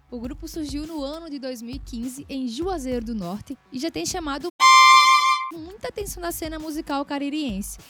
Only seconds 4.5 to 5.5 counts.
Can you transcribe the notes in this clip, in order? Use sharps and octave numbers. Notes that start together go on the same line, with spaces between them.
C6 D6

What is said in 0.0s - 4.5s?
O grupo surgiu no ano de 2015 em Juazeiro do Norte e já tem chamado